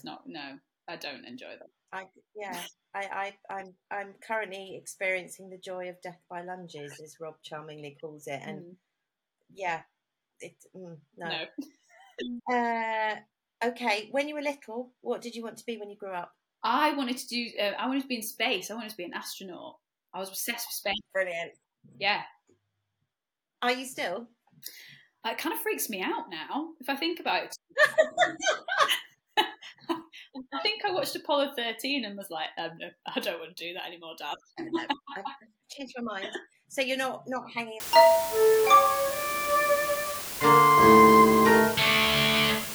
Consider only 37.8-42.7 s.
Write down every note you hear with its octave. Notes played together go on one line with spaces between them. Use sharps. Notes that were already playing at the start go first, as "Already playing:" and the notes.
E5 A#5
A4
C#5 G5 D6
D5
D3 A#3 C6
D#2 A2
A3 A#4
A3 D4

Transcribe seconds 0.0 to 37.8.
not. No, I don't enjoy that. I yeah, I, I I'm I'm currently experiencing the joy of death by lunges, as Rob charmingly calls it, and Mm, yeah, it mm, no. no, Uh, okay, when you were little, what did you want to be when you grew up? I wanted to do. Uh, I wanted to be in space. I wanted to be an astronaut. I was obsessed with space. Brilliant. Yeah, Are you still? It kind of freaks me out now if I think about it. I think I watched Apollo 13 and was like, um, no, I don't want to do that anymore, Dad. I've changed my mind. So you're not not hanging